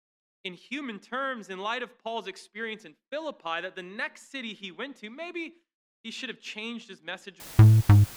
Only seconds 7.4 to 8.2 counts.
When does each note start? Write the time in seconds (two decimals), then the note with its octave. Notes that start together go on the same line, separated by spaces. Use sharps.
7.59 A2
7.89 G#2